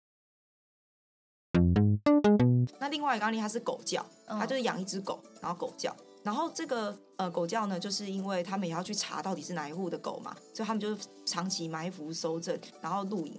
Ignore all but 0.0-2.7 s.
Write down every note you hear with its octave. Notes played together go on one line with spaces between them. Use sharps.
F2
G#2
D4
G#3
B2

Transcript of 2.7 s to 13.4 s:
那另外一个案例他是狗叫，他就是养一只狗，然后狗叫。然后这个呃狗叫呢，就是因为他们也要去查到底是哪一户的狗嘛，所以他们就是长期埋伏搜证，然后录影。